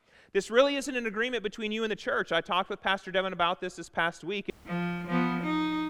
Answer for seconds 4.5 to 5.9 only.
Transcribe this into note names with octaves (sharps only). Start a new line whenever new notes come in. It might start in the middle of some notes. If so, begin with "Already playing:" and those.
F3
F3 B3
D#4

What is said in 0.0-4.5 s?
This really isn't an agreement between you and the church. I talked with Pastor Devin about this this past week.